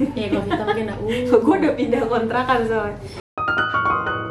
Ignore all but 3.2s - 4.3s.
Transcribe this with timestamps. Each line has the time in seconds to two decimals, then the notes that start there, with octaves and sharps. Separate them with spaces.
3.38 D#6
3.48 F6
3.57 D#6 F#6
3.74 C#6 F6
3.85 C#6
3.90 C6 D#6
4.06 D#6 F#6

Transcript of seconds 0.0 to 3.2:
Iya kalau kita mungkin uh. gue udah pindah kontrakan soalnya.